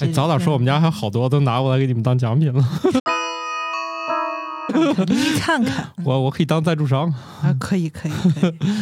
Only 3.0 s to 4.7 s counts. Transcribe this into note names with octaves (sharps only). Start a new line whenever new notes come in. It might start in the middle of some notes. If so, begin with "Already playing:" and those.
E4 B4 A5 D#6 A#6 D#7
C#6
D#4 E4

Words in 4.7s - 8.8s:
你看看 我我可以当赞助商。啊，可以可以可以。